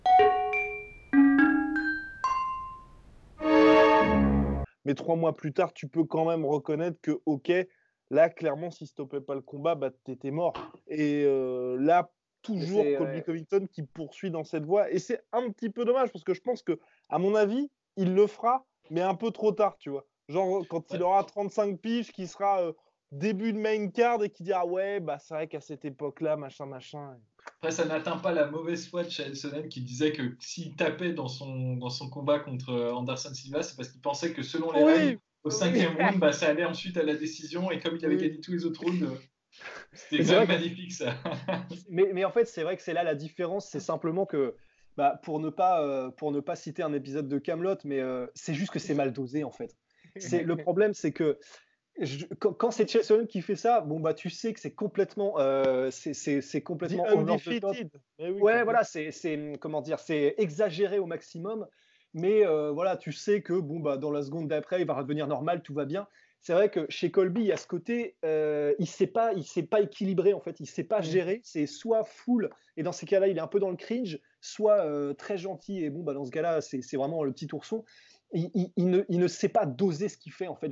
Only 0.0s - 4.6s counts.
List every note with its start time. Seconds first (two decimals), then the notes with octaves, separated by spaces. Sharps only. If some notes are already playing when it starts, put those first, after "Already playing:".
0.06 F#5
0.19 G#4
0.53 D7
1.13 C#4
1.38 D#4
1.76 G6
2.24 C6
3.42 D#4 A4 C#5
4.07 C#2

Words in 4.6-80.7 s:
Mais trois mois plus tard, tu peux quand même reconnaître que, ok, là, clairement, si stoppait pas le combat, bah, t'étais mort. Et euh, là, toujours Colby ouais. Covington qui poursuit dans cette voie. Et c'est un petit peu dommage parce que je pense que, à mon avis, il le fera, mais un peu trop tard, tu vois. Genre quand il aura 35 piges, qui sera euh, début de main card et qui dira ouais, bah c'est vrai qu'à cette époque-là, machin, machin. Après, ça n'atteint pas la mauvaise foi de Chael Sonnen qui disait que s'il tapait dans son, dans son combat contre euh, Anderson Silva, c'est parce qu'il pensait que selon les règles, au cinquième round, bah, ça allait ensuite à la décision. Et comme il avait Oui. gagné tous les autres rounds, euh, c'était C'est quand même vrai que- magnifique ça. Mais, mais en fait, c'est vrai que c'est là la différence. C'est simplement que, bah, pour, ne pas, euh, pour ne pas citer un épisode de Camelot, mais euh, c'est juste que c'est mal dosé en fait. C'est le problème, c'est que je- quand, quand c'est Chelsea qui fait ça, bon bah tu sais que c'est complètement, euh, c'est- complètement undefeated. Mais oui, Ouais, voilà, c'est c'est comment dire, c'est exagéré au maximum, mais euh, voilà, tu sais que bon bah dans la seconde d'après, il va redevenir normal, tout va bien. C'est vrai que chez Colby, il y a ce côté, euh, il sait pas, il sait pas équilibrer en fait, il sait pas Mm. gérer. C'est soit full et dans ces cas-là, il est un peu dans le cringe, soit euh, très gentil et bon bah dans ce cas-là, c'est c'est vraiment le petit ourson. Il, il- il ne, il ne sait pas doser ce qu'il fait en fait.